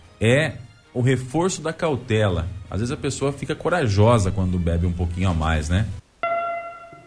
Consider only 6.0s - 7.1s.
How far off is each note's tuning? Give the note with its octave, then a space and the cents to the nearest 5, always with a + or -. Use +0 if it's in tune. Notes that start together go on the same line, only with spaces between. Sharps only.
F5 -40